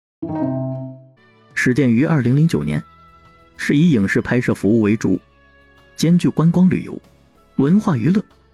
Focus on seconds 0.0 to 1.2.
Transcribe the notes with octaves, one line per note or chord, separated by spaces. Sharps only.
E3
D#3
D#4
C3